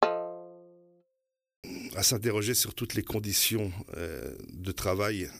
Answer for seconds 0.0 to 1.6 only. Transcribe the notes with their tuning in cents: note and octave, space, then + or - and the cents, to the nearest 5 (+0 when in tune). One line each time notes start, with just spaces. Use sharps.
F3 +0 A4 +0 D#5 +0